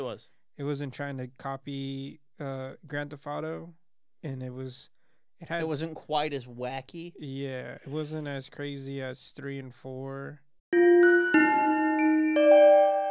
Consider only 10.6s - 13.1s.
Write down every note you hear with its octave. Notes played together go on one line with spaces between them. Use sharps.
F4
F#6
D#4
D7
D5
G5